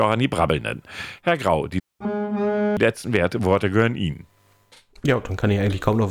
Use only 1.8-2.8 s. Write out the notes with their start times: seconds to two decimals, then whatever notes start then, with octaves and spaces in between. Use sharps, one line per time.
2.02 G#3
2.35 G#3